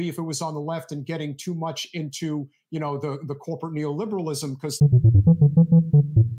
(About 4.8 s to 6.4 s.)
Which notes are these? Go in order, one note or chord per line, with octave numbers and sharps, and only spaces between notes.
D3
B2
A2
G2
E3
D3
E3
E3
D3
A2